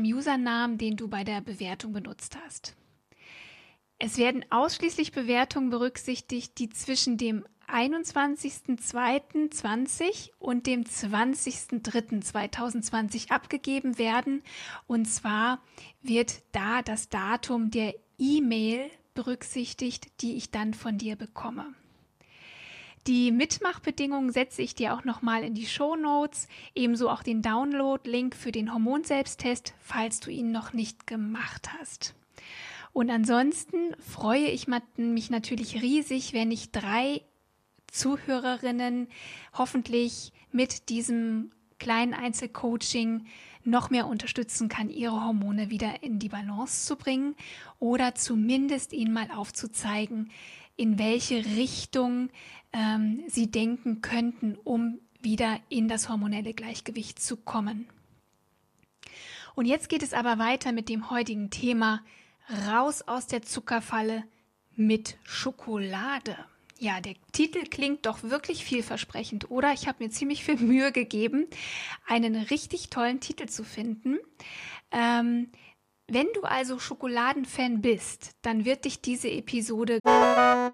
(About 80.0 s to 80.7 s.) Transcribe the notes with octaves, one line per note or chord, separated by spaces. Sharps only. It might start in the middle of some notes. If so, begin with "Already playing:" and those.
B3 A4 C#5
C#5 E5
B3 D#5 F#5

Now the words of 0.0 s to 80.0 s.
Usernamen, den du bei der Bewertung benutzt hast. Es werden ausschließlich Bewertungen berücksichtigt, die zwischen dem 21.02.20 und dem 20.03.2020 abgegeben werden. Und zwar wird da das Datum der E-Mail berücksichtigt, die ich dann von dir bekomme. Die Mitmachbedingungen setze ich dir auch nochmal in die Show Notes, ebenso auch den Download-Link für den Hormonselbsttest, falls du ihn noch nicht gemacht hast. Und ansonsten freue ich mich natürlich riesig, wenn ich drei Zuhörerinnen hoffentlich mit diesem kleinen Einzelcoaching noch mehr unterstützen kann, ihre Hormone wieder in die Balance zu bringen oder zumindest ihnen mal aufzuzeigen, in welche Richtung ähm, sie denken könnten, um wieder in das hormonelle Gleichgewicht zu kommen. Und jetzt geht es aber weiter mit dem heutigen Thema raus aus der Zuckerfalle mit Schokolade. Ja, der Titel klingt doch wirklich vielversprechend, oder? Ich habe mir ziemlich viel Mühe gegeben, einen richtig tollen Titel zu finden. Ähm, wenn du also Schokoladenfan bist, dann wird dich diese Episode